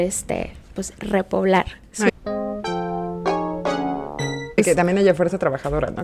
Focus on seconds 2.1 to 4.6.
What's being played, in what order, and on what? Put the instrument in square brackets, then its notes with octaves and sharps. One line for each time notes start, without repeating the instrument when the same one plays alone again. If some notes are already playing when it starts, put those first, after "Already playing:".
[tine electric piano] G#3 D#5 [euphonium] C4
[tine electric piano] F3 A4 [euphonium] F4 [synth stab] G5
[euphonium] D#4 [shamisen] G4 G5 G#5 [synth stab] C#5
[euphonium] D2 [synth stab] C#4 G#4 F#5 [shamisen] D4
[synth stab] C#3 B6 [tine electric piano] A#4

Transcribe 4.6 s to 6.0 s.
Que también haya fuerza trabajadora, ¿no?